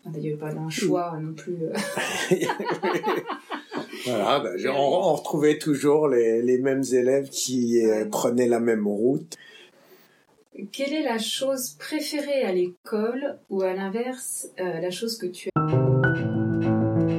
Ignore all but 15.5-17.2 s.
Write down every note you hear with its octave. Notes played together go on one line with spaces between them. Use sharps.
D#3 E6
C3
C3
E3 F#6
A2
A2
E3
A2
A2
E3